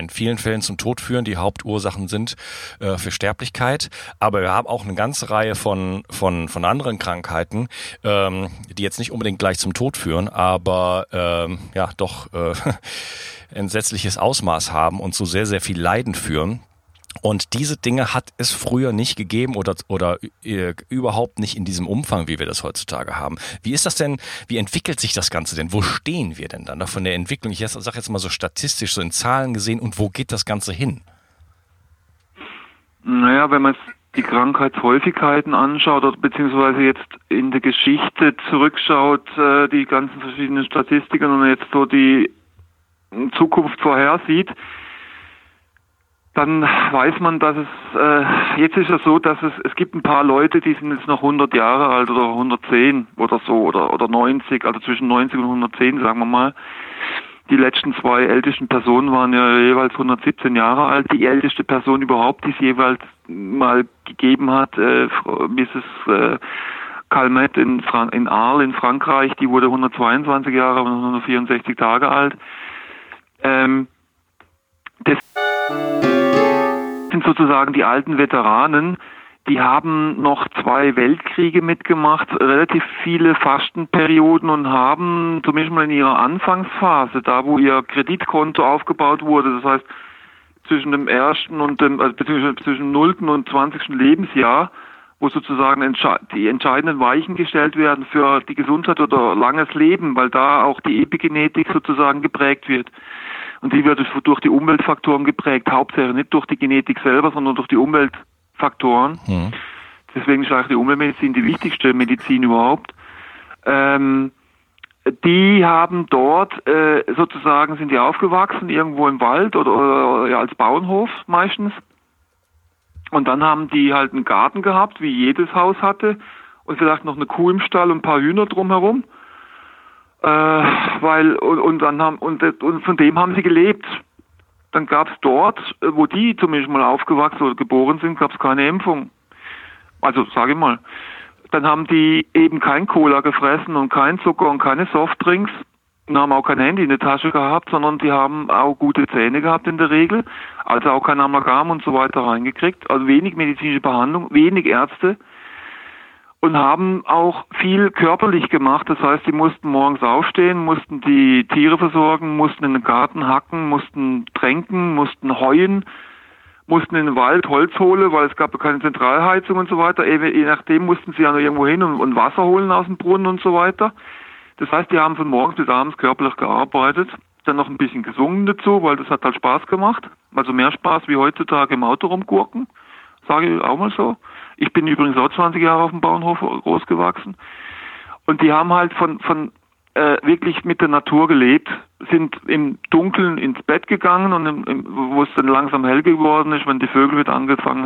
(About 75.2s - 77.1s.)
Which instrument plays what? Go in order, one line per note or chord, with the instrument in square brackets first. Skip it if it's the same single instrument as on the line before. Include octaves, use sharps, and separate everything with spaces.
[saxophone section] G#4 D5 F#5
D3 D4 E4
[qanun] C4 F4 [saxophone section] G4 C#5
[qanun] G#4 A4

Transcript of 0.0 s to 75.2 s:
in vielen Fällen zum Tod führen, die Hauptursachen sind äh, für Sterblichkeit. Aber wir haben auch eine ganze Reihe von, von, von anderen Krankheiten, ähm, die jetzt nicht unbedingt gleich zum Tod führen, aber ähm, ja doch äh, entsetzliches Ausmaß haben und zu sehr, sehr viel Leiden führen. Und diese Dinge hat es früher nicht gegeben oder, oder äh, überhaupt nicht in diesem Umfang, wie wir das heutzutage haben. Wie ist das denn, wie entwickelt sich das Ganze denn? Wo stehen wir denn dann von der Entwicklung? Ich sage jetzt mal so statistisch, so in Zahlen gesehen und wo geht das Ganze hin? Naja, wenn man die Krankheitshäufigkeiten anschaut oder beziehungsweise jetzt in der Geschichte zurückschaut, äh, die ganzen verschiedenen Statistiken und jetzt so die Zukunft vorhersieht, dann weiß man, dass es, äh, jetzt ist es so, dass es, es gibt ein paar Leute, die sind jetzt noch 100 Jahre alt oder 110 oder so oder, oder 90, also zwischen 90 und 110, sagen wir mal. Die letzten zwei ältesten Personen waren ja jeweils 117 Jahre alt. Die älteste Person überhaupt, die es jeweils mal gegeben hat, äh, Mrs. Äh, Calmette in, in Arles in Frankreich, die wurde 122 Jahre und 164 Tage alt. Ähm, das